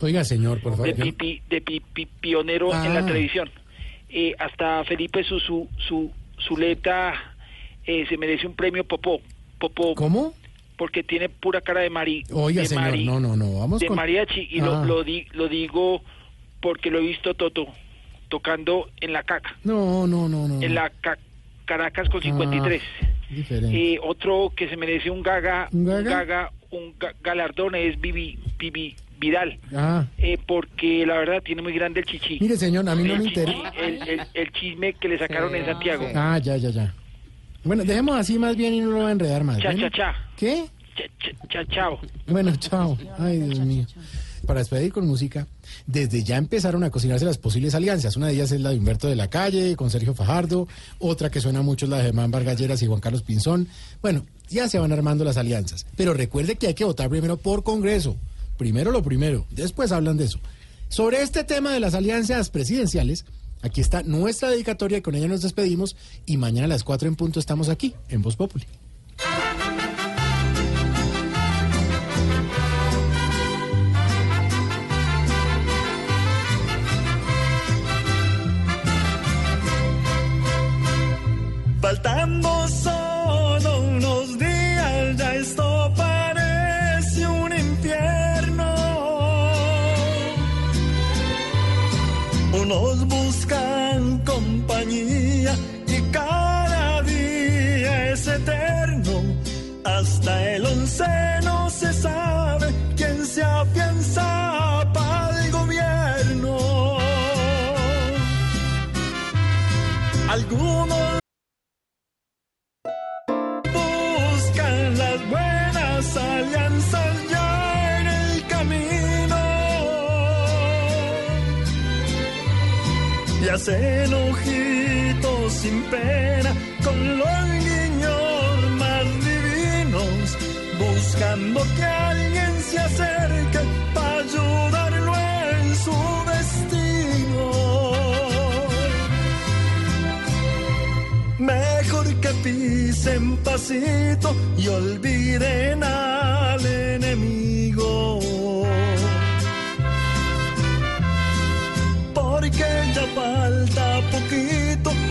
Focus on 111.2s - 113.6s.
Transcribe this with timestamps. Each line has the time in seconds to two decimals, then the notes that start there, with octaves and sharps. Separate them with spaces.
112.85 E5 F#5
113.28 A#3 D4 E4 A4 C5 F5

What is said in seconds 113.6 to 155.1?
hacen ojitos sin pena con los guiños más divinos, buscando que alguien se acerque para ayudarlo en su destino. Mejor que pisen pasito y olviden al enemigo. Falta poquito